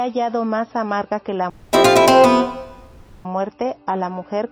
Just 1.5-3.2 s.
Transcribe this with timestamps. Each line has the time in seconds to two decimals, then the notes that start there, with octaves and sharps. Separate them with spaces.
1.73 C3 F3 A3 C4 E4 E5
1.84 F4 F5
1.95 E4 E5
2.08 C4 C5
2.24 B3 B4